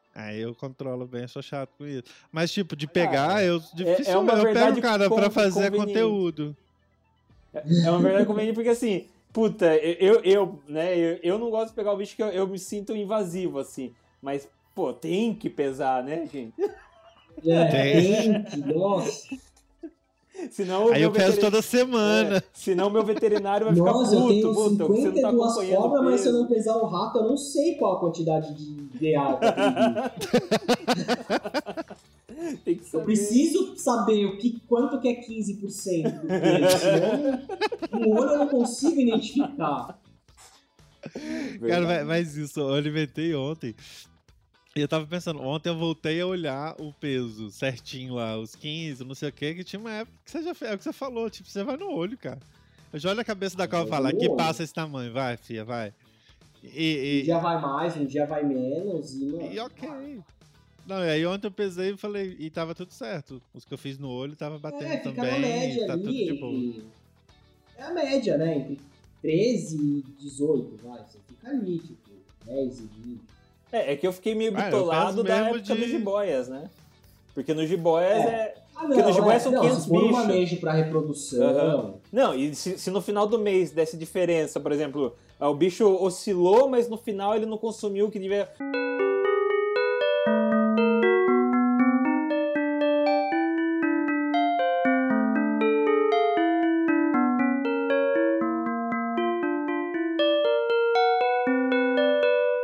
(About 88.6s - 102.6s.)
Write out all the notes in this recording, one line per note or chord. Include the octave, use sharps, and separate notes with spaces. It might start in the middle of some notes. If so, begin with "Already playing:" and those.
Already playing: C#4
B4
G4
G#4
G#4
B4
D5
A3
A3
A#4
F#4
B3
B3
C4
D#4
D5
D4
D5
G5
E4
E4
D4
D4
F5
C5
C4
A3
D4
A4
G#4
F5
E4
E4
D4
B3
C#4
A#4
C#5
E4
A#3
A#3
A#3
F4
D4
F4
E4
D5
A#4
A#4
F#5
B4
C4
B4
D5
B4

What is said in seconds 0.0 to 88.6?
Aí eu controlo bem, eu sou chato com isso. Mas, tipo, de pegar, eu é dificilmente uma eu verdade pego, cara, pra fazer conteúdo. É uma verdade conveniente porque assim, puta, eu, eu né, eu, eu não gosto de pegar o bicho que eu, eu me sinto invasivo, assim. Mas, pô, tem que pesar, né, gente? É, Tem. tem que, nossa. Senão o Aí eu peso veterin- toda semana. É, senão meu veterinário vai ficar Nossa, eu puto, tenho você não tá 52 acompanhando o cobras, mas se eu não pesar o rato, eu não sei qual a quantidade de eu tenho. Tem que Eu saber. preciso saber o que, quanto que é 15% do peso, senão no olho eu não consigo identificar. Cara, mas, mas isso, eu alimentei ontem. E eu tava pensando, ontem eu voltei a olhar o peso certinho lá, os 15, não sei o que, que tinha uma época que você já fez, é o que você falou, tipo, você vai no olho, cara. Eu já olho a cabeça da cobra e falo, aqui passa esse tamanho, vai, filha, vai. Um E, dia vai mais, um dia vai menos e, e, mano, e ok. Não, e aí ontem eu pesei e falei, e tava tudo certo. Os que eu fiz no olho tava batendo É, fica também, na média tá ali. tudo de boa. É a média, né? Entre 13 e 18, vai. Você fica ali, tipo, 10 e 20. É, é que eu fiquei meio Ah, bitolado peso da época de- dos jiboias, né? Porque nos jiboias É. é. Ah, Porque no Jiboia é, são não, 500 se for um bichos. manejo pra reprodução, Aham. Não, e se, se no final do mês desse diferença, por exemplo, ah, o bicho oscilou, mas no final ele não consumiu o que devia.